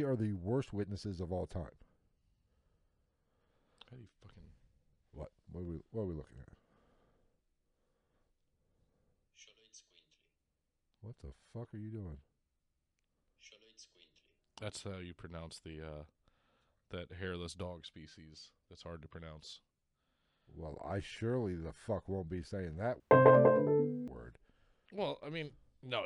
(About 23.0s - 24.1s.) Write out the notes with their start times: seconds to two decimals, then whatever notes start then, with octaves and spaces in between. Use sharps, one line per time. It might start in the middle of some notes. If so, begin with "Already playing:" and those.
23.11 C3 C5
23.26 C5
23.33 A3 D5
23.45 C5
23.56 D3 B4
23.67 A4
23.78 B3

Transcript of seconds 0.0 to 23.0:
are the worst witnesses of all time. How do you fucking? What? What are we, what are we looking at? Xoloitzcuintli. What the fuck are you doing? Xoloitzcuintli. That's how you pronounce the uh, that hairless dog species. That's hard to pronounce. Well, I surely the fuck won't be saying that